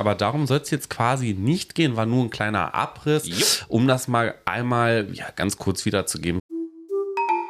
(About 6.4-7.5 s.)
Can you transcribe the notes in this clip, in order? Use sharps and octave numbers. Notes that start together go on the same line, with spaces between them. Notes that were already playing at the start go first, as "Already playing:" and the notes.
E4
G4
A#5
F4 A5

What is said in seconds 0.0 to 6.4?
Aber darum soll es jetzt quasi nicht gehen, war nur ein kleiner Abriss, Jupp. um das mal einmal ja, ganz kurz wiederzugeben.